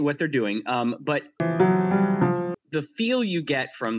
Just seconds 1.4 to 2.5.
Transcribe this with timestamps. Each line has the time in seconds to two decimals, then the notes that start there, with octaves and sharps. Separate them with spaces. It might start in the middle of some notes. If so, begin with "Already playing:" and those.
Already playing: E3 F3
1.59 F#3
1.91 G3
2.21 F3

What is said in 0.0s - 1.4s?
i what they're doing. Um, but